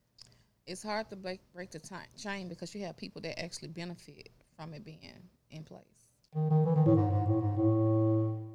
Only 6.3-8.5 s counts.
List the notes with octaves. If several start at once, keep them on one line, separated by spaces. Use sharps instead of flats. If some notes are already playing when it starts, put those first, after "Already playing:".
D#3
D#3
E3
D#3
A2
G#2
G#2
A2
G#2
A2